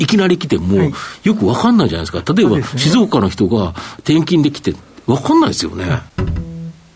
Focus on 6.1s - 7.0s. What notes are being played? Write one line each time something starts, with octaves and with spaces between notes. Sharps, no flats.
F#2
E2
E3